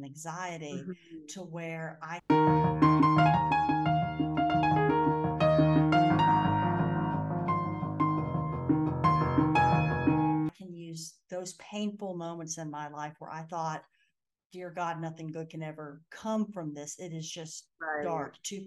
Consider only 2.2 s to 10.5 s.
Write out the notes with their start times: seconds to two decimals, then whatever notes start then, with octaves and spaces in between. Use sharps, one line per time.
2.30 D#3 A#4
2.47 D#2
2.64 D#2
2.82 D#3 C6
3.00 D#3 C6
3.17 D#2 F5
3.26 G#5
3.34 D#2 A#5
3.51 D#3 G#5
3.69 D#3 G#5
3.86 D#2 F5
4.02 D#2
4.19 D#3
4.37 D#3 F5
4.50 F5
4.54 D#2
4.63 G#5
4.71 D#2 G#4
4.89 D#3 A#4
5.06 D#3
5.24 D#2
5.40 D#2 D#5
5.58 D#3
5.76 D#3
5.92 F3 F5
6.10 G#1
6.19 A#5
6.28 G#2
6.45 G#1
6.62 F3
6.79 G#1
6.96 G#2
7.13 G#1
7.30 F3
7.48 G#1 C6
7.65 G#2
7.82 G#1
8.00 D#3 C6
8.17 F1
8.34 D#2
8.52 F1
8.69 D#3
8.86 F1
9.04 D#2 C6
9.21 F1
9.38 D#3
9.55 F1 G#5
9.72 D#2
9.90 F1
10.07 D#3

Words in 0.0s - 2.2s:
anxiety mm-hmm. to where I